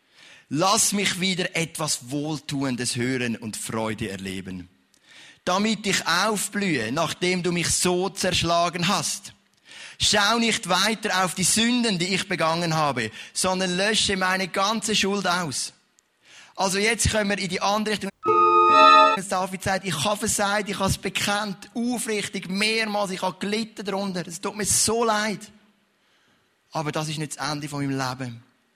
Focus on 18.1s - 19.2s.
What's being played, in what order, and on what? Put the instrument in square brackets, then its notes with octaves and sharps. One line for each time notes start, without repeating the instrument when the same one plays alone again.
[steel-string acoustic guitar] F4 A4 [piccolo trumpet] D#6
[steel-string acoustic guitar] C#4 [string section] D#5 A5 E6